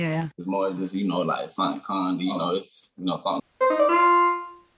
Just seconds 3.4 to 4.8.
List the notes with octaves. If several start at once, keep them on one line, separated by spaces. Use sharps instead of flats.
C5
D#4
D5
F4